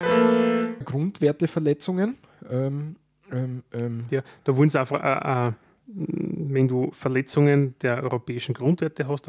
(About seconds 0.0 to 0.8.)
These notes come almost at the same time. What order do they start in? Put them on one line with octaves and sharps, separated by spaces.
F3 B4 A4 A3 A#3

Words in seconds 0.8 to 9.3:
Grundwerteverletzungen. Ähm, ähm, ähm. ja, da wollen sie einfach äh, äh wenn du Verletzungen der europäischen Grundwerte hast,